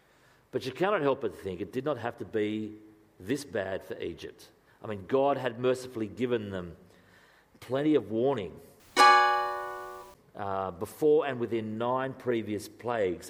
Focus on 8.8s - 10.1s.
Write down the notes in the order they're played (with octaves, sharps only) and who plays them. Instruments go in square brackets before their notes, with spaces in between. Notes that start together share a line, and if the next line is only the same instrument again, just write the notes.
[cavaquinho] F#4 B4 D5 G#5